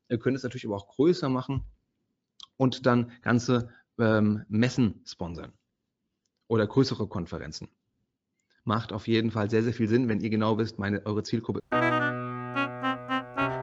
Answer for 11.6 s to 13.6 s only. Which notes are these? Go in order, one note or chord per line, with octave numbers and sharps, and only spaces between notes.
B2 D#4
E4
D#4
D4
C#4
C4
C4
C3 C#4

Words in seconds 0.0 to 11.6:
Ihr könnt es natürlich aber auch größer machen und dann ganze ähm, Messen sponsern oder größere Konferenzen. Macht auf jeden Fall sehr, sehr viel Sinn, wenn ihr genau wisst, meine, eure Zielgruppe